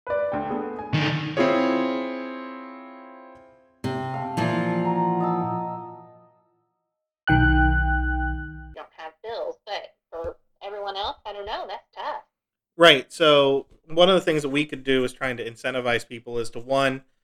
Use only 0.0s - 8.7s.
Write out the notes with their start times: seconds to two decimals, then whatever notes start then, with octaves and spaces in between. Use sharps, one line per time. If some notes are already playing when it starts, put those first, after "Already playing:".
0.07 B4 D5
0.32 D2 G5
0.50 B3 G#4 A4
0.79 G#5
0.94 D3 D#3
1.37 C4 E4 F4 G#4 C#5
3.84 C3
4.14 A3 F5
4.37 A#2 E3 F3
4.84 F#4 A#4 A#5
5.20 D#5 A5 E6
7.27 B1 D#3 G5 F#6